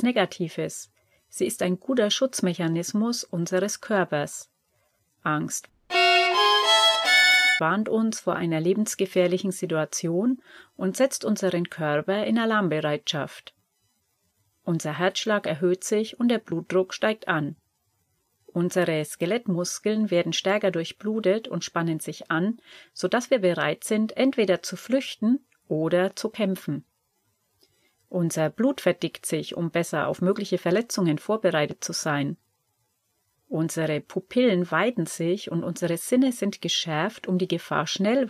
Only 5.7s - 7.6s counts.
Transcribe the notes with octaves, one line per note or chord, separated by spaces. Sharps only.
F#4 F5
G#4 C6
E5 A5
F#5 A6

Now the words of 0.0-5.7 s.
Negatives. Sie ist ein guter Schutzmechanismus unseres Körpers. Angst